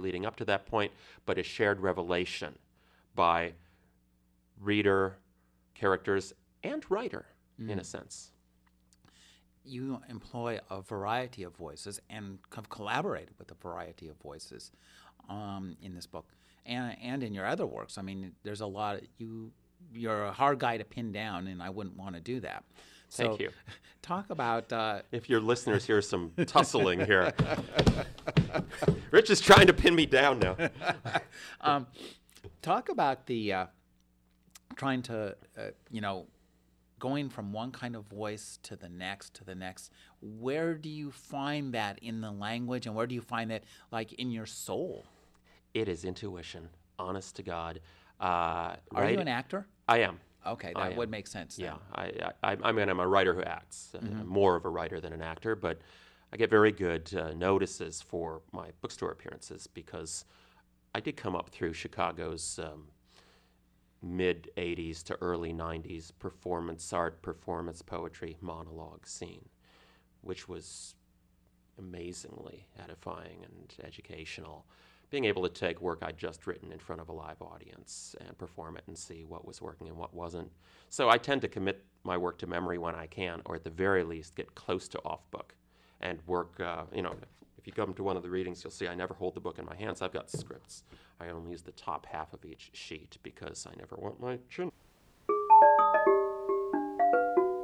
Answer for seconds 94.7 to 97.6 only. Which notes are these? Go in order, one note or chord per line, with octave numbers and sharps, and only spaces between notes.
G#4
A5
D5
D#6
D#5
G4
G4
D4
F5
B4
F#4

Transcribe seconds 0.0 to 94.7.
leading up to that point, but a shared revelation by reader, characters, and writer, mm. in a sense. You employ a variety of voices and have collaborated with a variety of voices um, in this book and and in your other works. I mean, there's a lot. Of, you you're a hard guy to pin down, and I wouldn't want to do that. So, Thank you. Talk about uh, if your listeners hear some tussling here. Rich is trying to pin me down now. um, talk about the uh, trying to uh, you know going from one kind of voice to the next to the next where do you find that in the language and where do you find that like in your soul it is intuition, honest to God. Uh, Are right? you an actor? I am. Okay, that would make sense. Then. Yeah, I, I, I mean, I'm a writer who acts. Uh, mm-hmm. more of a writer than an actor, but I get very good uh, notices for my bookstore appearances because I did come up through Chicago's um, mid 80s to early 90s performance art, performance poetry, monologue scene, which was amazingly edifying and educational being able to take work I'd just written in front of a live audience and perform it and see what was working and what wasn't. So I tend to commit my work to memory when I can, or at the very least get close to off book and work. Uh, you know, if you come to one of the readings, you'll see I never hold the book in my hands. I've got scripts. I only use the top half of each sheet because I never want my chin